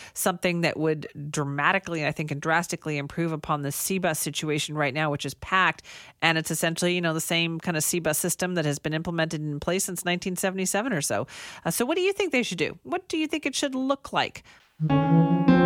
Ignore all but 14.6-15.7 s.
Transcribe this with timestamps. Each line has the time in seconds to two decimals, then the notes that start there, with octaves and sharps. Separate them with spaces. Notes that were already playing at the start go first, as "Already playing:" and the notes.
14.80 D#3
14.89 D3 C#4
15.00 D#3
15.08 E3
15.28 F3
15.47 F3 C4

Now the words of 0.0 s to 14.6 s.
something that would dramatically, I think, and drastically improve upon the SeaBus situation right now, which is packed. And it's essentially, you know, the same kind of SeaBus system that has been implemented in place since 1977 or so. Uh, so, what do you think they should do? What do you think it should look like?